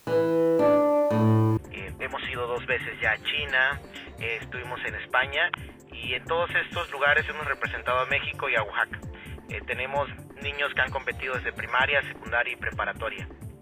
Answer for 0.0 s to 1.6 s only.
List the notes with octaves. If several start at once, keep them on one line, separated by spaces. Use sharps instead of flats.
E3
D4
A2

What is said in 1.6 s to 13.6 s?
eh, hemos ido dos veces ya a China, eh, estuvimos en España y en todos estos lugares hemos representado a México y a Oaxaca. Eh, tenemos niños que han competido desde primaria, secundaria y preparatoria.